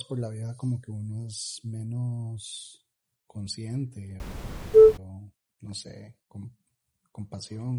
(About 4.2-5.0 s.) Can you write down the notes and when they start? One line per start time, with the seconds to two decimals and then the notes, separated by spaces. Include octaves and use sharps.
4.74 A4